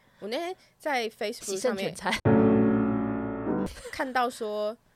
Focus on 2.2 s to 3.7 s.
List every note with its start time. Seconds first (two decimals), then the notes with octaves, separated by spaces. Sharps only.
2.25 A#1 A2 F#3 A3 C#4
3.46 D3 G3 B3 D#4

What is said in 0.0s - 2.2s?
我那天在洗 Facebook 上面。